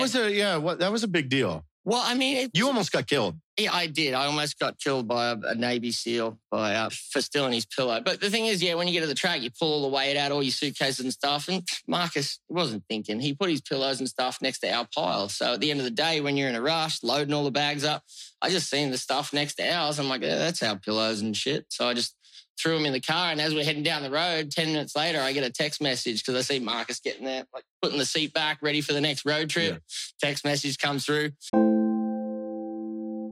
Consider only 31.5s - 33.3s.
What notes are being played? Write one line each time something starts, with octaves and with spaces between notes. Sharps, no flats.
A3 E4 C5 G5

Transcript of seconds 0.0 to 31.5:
was a, yeah, what, that was a big deal. Well, I mean, it, You almost got killed. Yeah, I did. I almost got killed by a, a Navy SEAL by uh, for stealing his pillow. But the thing is, yeah, when you get to the track, you pull all the weight out, all your suitcases and stuff. And Marcus wasn't thinking. He put his pillows and stuff next to our pile. So at the end of the day, when you're in a rush, loading all the bags up, I just seen the stuff next to ours. I'm like, yeah, that's our pillows and shit. So I just threw him in the car. And as we're heading down the road, 10 minutes later, I get a text message because I see Marcus getting there, like putting the seat back, ready for the next road trip. Text message comes through.